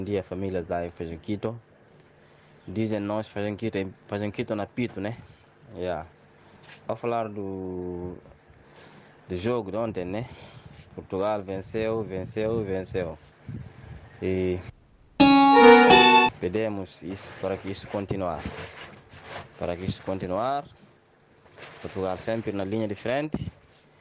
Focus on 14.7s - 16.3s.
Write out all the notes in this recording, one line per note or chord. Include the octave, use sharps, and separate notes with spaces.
C#4
B3 A#4
F#4 A5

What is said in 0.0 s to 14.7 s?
dia famílias lá em Fajanquito. Dizem nós Fajanquito, em Fajanquito na Pito, né? Yeah. Ao falar do, do jogo de ontem, né? Portugal venceu, venceu, venceu. E